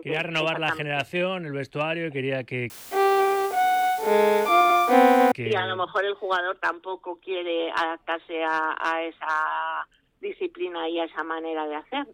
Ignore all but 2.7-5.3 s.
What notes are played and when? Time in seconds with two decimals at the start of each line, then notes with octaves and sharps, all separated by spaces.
2.93 G4
3.53 F#5
4.01 G#3 A4
4.48 F4 D6
4.89 B3 C4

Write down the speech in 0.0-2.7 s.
Quería renovar la generación, el vestuario, quería que...